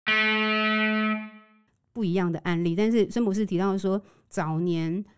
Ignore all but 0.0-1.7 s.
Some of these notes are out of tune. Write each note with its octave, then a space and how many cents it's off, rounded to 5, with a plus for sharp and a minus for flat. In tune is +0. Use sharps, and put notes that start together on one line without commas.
A3 -35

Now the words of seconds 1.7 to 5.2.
不一样的案例，但是孙博士提到说早年。